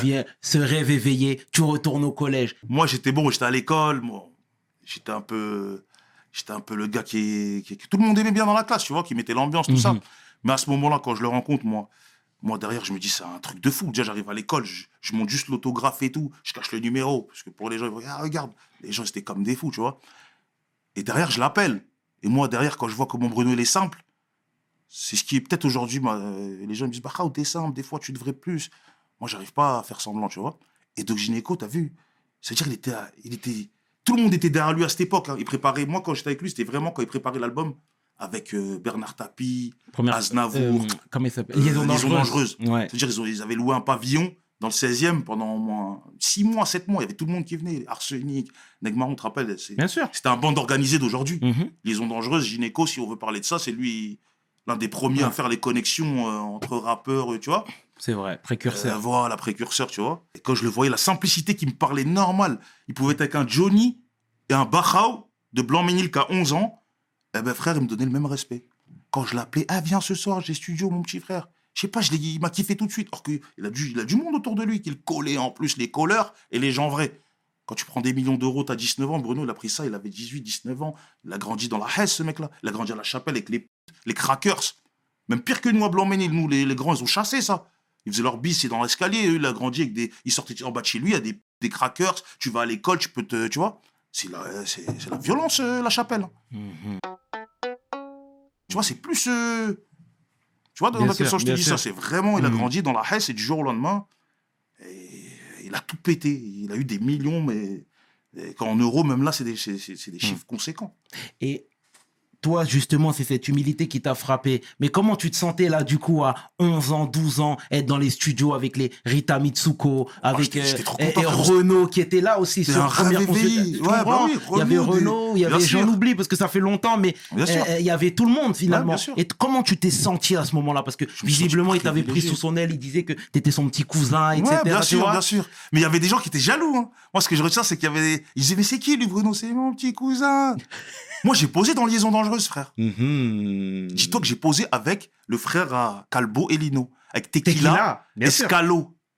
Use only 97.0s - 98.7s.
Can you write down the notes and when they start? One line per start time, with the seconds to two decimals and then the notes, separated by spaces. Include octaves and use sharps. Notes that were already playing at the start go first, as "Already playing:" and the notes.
97.04 F#3
97.33 A3
97.63 B3
97.93 C#4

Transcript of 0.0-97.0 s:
viens ce rêve éveillé, tu retournes au collège? Moi, j'étais bon, j'étais à l'école. Moi, j'étais un peu, j'étais un peu le gars qui, qui- que tout le monde aimait bien dans la classe, tu vois, qui mettait l'ambiance, tout ça. Mhm. Mais à ce moment-là, quand je le rencontre, moi, moi derrière, je me dis c'est un truc de fou. Déjà, j'arrive à l'école, je, je monte juste l'autographe et tout, je cache le numéro parce que pour les gens, ils vont ah, regarde, les gens c'était comme des fous, tu vois. Et derrière, je l'appelle. Et moi, derrière, quand je vois comment Bruno il est simple, c'est ce qui est peut-être aujourd'hui, euh, les gens me disent, bah, t'es simple, des fois tu devrais plus. Moi, j'arrive pas à faire semblant, tu vois. Et Doc Gynéco, t'as vu? C'est-à-dire, il était, il était, tout le monde était derrière lui à cette époque. hein. Il préparait, moi, quand j'étais avec lui, c'était vraiment quand il préparait l'album avec euh, Bernard Tapie, Première, Aznavour, euh, comment il s'appelle? euh, Liaison dangereuse. Ouais. C'est-à-dire, ils, ils avaient loué un pavillon dans le 16e pendant au moins 6 mois, 7 mois. Il y avait tout le monde qui venait. Arsenic, Negmaron, tu te rappelles c'est- Bien sûr. C'était un bande organisé d'aujourd'hui. Mhm. Liaison dangereuse, Gynéco, si on veut parler de ça, c'est lui l'un des premiers à faire les connexions euh, entre rappeurs, euh, tu vois. C'est vrai, précurseur. Euh, voilà, précurseur, tu vois. Et quand je le voyais, la simplicité qui me parlait normal, il pouvait être avec un Johnny et un Bachao de Blanc-Ménil qui a 11 ans, eh ben frère, il me donnait le même respect. Quand je l'appelais, ah viens ce soir, j'ai studio, mon petit frère. Je sais pas, je il m'a kiffé tout de suite. Or qu'il a, du, il a du monde autour de lui, qu'il collait en plus les colleurs et les gens vrais. Quand tu prends des millions d'euros, t'as 19 ans, Bruno, il a pris ça, il avait 18, 19 ans. Il a grandi dans la Hesse, ce mec-là. Il a grandi à la chapelle avec les, les crackers. Même pire que nous à Blanc-Ménil, nous, les, les grands, ils ont chassé ça. Ils faisaient leur bis, c'est dans l'escalier. Eux, il a grandi avec des. Il sortait en bas de chez lui, il y a des, des crackers. Tu vas à l'école, tu peux te. Tu vois C'est la, la violence, euh, la chapelle. Mhm.